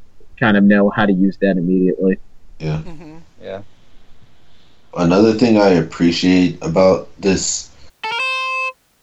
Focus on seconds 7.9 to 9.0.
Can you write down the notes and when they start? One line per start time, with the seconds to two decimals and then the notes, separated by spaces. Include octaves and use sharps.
8.04 A4
8.12 A#4
8.20 C5